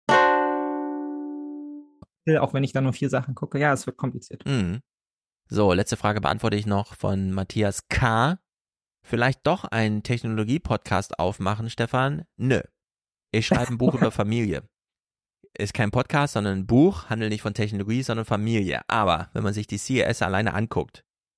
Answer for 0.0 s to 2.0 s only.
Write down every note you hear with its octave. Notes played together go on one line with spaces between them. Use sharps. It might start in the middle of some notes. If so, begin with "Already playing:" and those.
D4 F#4 C5